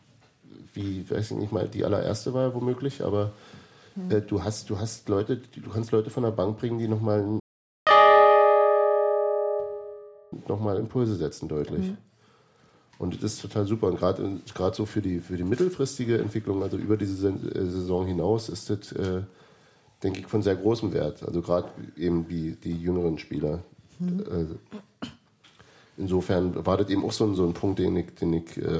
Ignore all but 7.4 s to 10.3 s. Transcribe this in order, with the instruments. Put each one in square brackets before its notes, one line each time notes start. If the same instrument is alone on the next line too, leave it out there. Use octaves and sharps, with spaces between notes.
[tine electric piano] G#4 D5 D#5